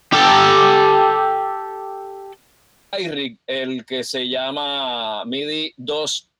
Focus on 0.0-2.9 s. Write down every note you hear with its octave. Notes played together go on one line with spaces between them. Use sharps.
G4 A4